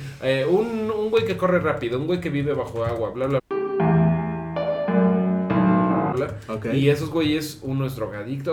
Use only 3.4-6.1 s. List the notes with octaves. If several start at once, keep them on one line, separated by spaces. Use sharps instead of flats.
G4
E2
D5
F#2
B1
G#1